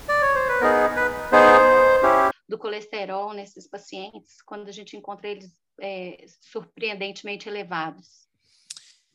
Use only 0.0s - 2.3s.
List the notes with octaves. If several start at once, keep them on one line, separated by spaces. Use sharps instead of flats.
D5
C#5
C5
B4
B3 D#4 G#4 A#4
B4
B3 D#4 G#4 C5
C#4 E4 G4